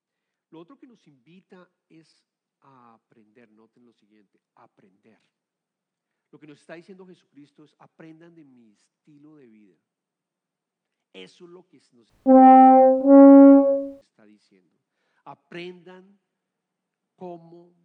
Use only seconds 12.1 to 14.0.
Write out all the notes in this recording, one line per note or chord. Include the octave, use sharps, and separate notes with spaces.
C4
C#4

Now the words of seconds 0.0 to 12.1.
Lo otro que nos invita es a aprender, noten lo siguiente, aprender. Lo que nos está diciendo Jesucristo es aprendan de mi estilo de vida. Eso es lo que nos